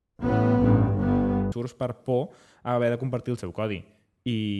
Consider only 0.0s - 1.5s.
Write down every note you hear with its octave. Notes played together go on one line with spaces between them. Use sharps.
A1 A2 B3
A1 G2
G1 G2 B3